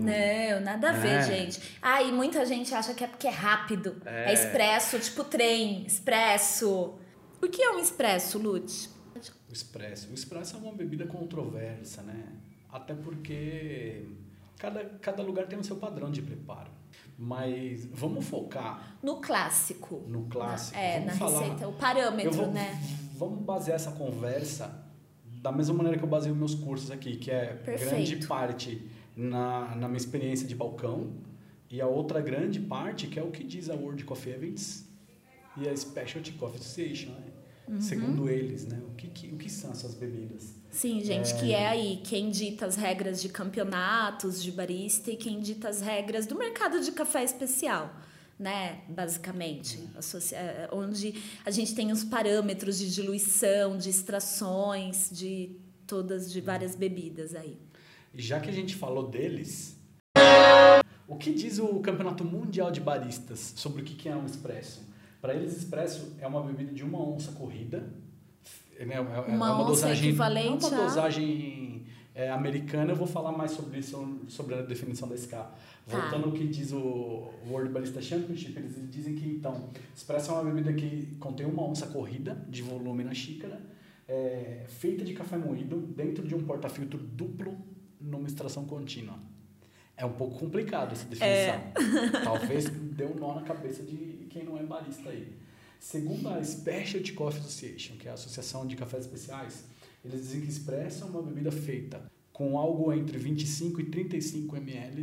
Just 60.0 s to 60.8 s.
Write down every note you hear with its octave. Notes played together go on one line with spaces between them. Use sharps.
G#2 G#3 C#4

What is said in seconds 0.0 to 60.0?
Não, nada a ver, É. gente. Ah, e muita gente acha que é porque é rápido. É, É. expresso, tipo trem, expresso. O que é um expresso, Lute? O expresso. O expresso é uma bebida controversa, né? Até porque cada, cada lugar tem o seu padrão de preparo. Mas vamos focar No clássico. no clássico. É, vamos na falar... receita, o parâmetro, vou- né? Vamos basear essa conversa da mesma maneira que eu baseio meus cursos aqui, que é Perfeito. grande parte na, na minha experiência de balcão e a outra grande parte que é o que diz a World Coffee Events e a Specialty Coffee Association, né? Uhum. Segundo eles, né? O que, que- o que são essas bebidas? Sim, gente, que é aí quem dita as regras de campeonatos de barista e quem dita as regras do mercado de café especial, né? Basicamente, Associa- eh, onde a gente tem os parâmetros de diluição, de extrações, de todas, de várias bebidas aí. E já que a gente falou deles,